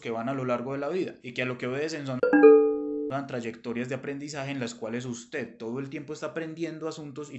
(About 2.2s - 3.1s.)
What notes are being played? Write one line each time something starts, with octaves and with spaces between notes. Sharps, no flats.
B4
D4
A4